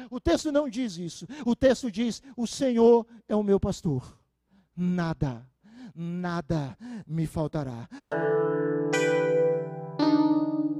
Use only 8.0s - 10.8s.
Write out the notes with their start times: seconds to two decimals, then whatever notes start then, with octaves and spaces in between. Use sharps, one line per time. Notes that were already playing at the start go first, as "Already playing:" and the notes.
8.11 D3 E3
8.93 G4 B4 G5
9.99 D4 D#4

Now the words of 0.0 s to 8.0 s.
O texto não diz isso. O texto diz: O Senhor é o meu pastor. Nada nada me faltará.